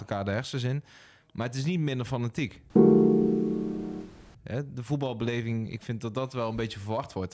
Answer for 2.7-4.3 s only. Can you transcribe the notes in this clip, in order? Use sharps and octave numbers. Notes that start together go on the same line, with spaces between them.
D#3 F#3 G3 A3 F4 A#4